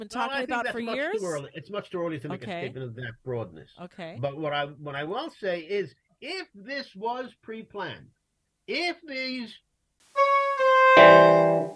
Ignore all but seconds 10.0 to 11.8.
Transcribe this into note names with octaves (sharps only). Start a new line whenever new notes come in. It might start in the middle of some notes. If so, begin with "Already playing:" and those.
C#5
C5
E3 G3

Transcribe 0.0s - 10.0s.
been talking about for years. It's much too early to make Okay. a statement of that broadness. Okay. But what I what I will say is, if this was pre-planned, if these